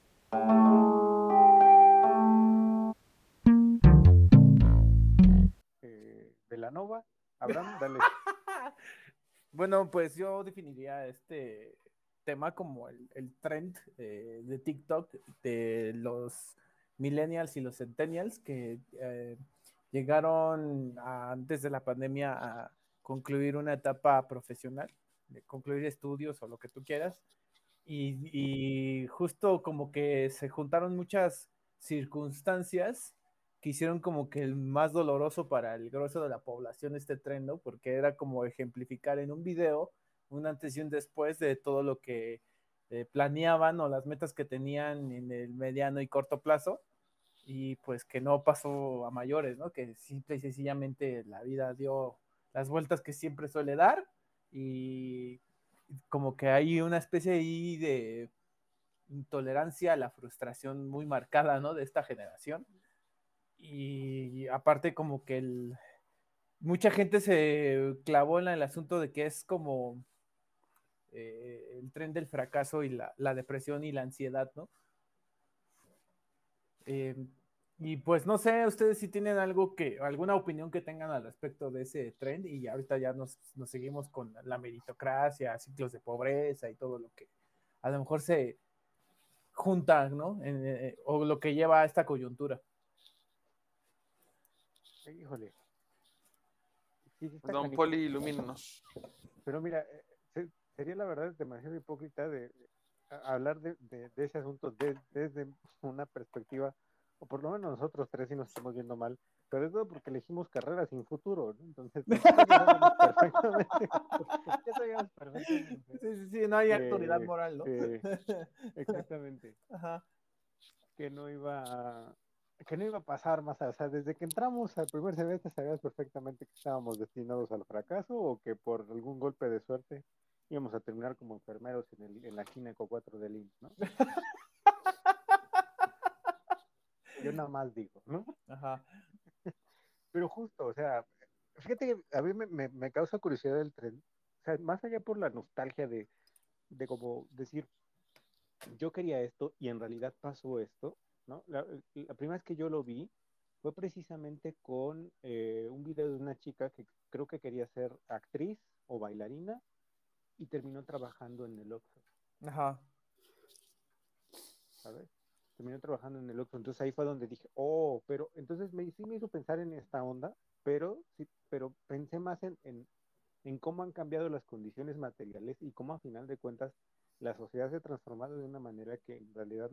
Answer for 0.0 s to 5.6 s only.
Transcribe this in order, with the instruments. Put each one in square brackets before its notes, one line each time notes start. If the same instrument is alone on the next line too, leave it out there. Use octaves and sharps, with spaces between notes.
[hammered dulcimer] A2
A3
G#3
G4
G5
A3
[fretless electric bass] A#3
C2 D3 D#3 F3
F2
A#2 D3 G#3 C4
A1
E1 F#3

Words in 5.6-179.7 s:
eh, Velanova. Abraham, dale. bueno, pues yo definiría este tema como el, trend eh, de TikTok de los millennials y los centennials que eh, llegaron antes de la pandemia a concluir una etapa profesional, de concluir estudios o lo que tú quieras, y, justo como que se juntaron muchas circunstancias que hicieron como que el más doloroso para el grueso de la población este tren, ¿no? Porque era como ejemplificar en un video un antes y un después de todo lo que eh, planeaban o las metas que tenían en el mediano y corto plazo y pues que no pasó a mayores, ¿no? Que simple y sencillamente la vida dio las vueltas que siempre suele dar y como que hay una especie ahí de intolerancia a la frustración muy marcada, ¿no? De esta generación. Y aparte como que el, mucha gente se clavó en el asunto de que es como eh, el tren del fracaso y la, la, depresión y la ansiedad, ¿no? Eh, y pues no sé, ustedes si tienen algo que, alguna opinión que tengan al respecto de ese trend y ahorita ya nos, seguimos con la meritocracia, ciclos de pobreza y todo lo que a lo mejor se junta, ¿no? Eh, o lo que lleva a esta coyuntura. Híjole. Don Poli, ilumínanos. Pero mira, sería la verdad demasiado hipócrita de, hablar de, ese asunto desde una perspectiva o por lo menos nosotros tres sí nos estamos viendo mal, pero es todo porque elegimos carreras sin futuro, ¿no? Entonces, perfectamente. ya sabíamos perfectamente. Sí, sí, sí, no hay autoridad moral, ¿no? exactamente. Ajá. Que no iba a, que no iba a pasar más, o sea, desde que entramos al primer semestre sabíamos perfectamente que estábamos destinados al fracaso o que por algún golpe de suerte íbamos a terminar como enfermeros en, el, en la Gineco 4 del IMSS, ¿no? Yo nada más digo, ¿no? Ajá. Pero justo, o sea, fíjate que a mí me, causa curiosidad el tren. O sea, más allá por la nostalgia de, de como decir, yo quería esto y en realidad pasó esto, ¿no? La, primera vez que yo lo vi fue precisamente con eh, un video de una chica que creo que quería ser actriz o bailarina y terminó trabajando en el Oxxo. Ajá. ¿Sabes? terminé trabajando en el otro, entonces ahí fue donde dije, oh, pero entonces me, sí me hizo pensar en esta onda, pero sí, pero pensé más en, en, cómo han cambiado las condiciones materiales y cómo a final de cuentas la sociedad se ha transformado de una manera que en realidad